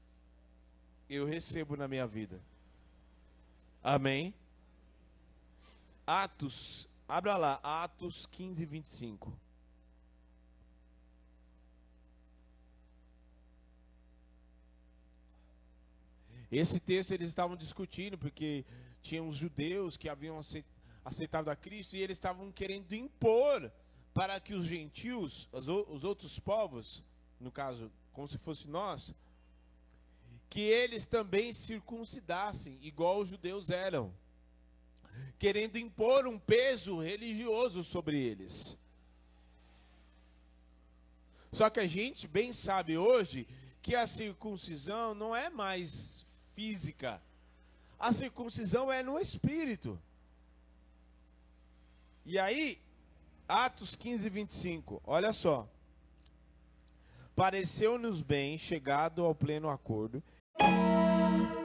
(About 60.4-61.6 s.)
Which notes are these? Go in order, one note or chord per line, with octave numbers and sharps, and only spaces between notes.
B1 F#3 A3 E4 A#4 G#5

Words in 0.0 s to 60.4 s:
eu recebo na minha vida. Amém? Atos, abra lá, Atos 15, 25. Esse texto eles estavam discutindo porque tinham os judeus que haviam aceitado a Cristo e eles estavam querendo impor para que os gentios, os outros povos, no caso, como se fosse nós, que eles também circuncidassem, igual os judeus eram, querendo impor um peso religioso sobre eles. Só que a gente bem sabe hoje que a circuncisão não é mais física, a circuncisão é no espírito. E aí, Atos 15, 25, olha só. Pareceu-nos bem, chegado ao pleno acordo,